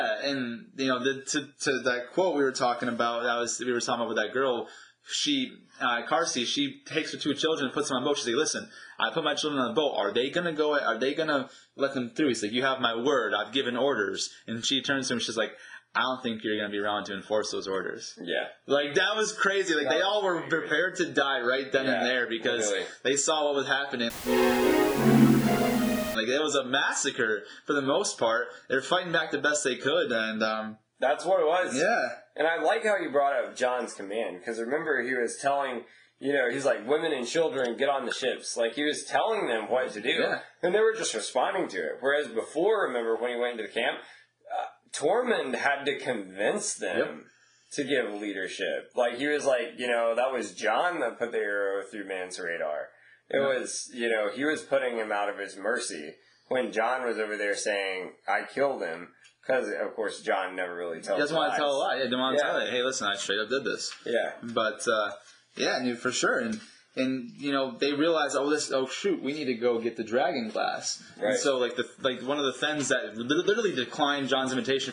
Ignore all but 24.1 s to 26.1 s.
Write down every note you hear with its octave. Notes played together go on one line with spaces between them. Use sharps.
B3 F#4 A4 C5 G#5 A#5
C#4 D#4 F#4 G#4
C#3 A3 A#3 C4 E4 F#4
G#3 A3 B3 F5
D#5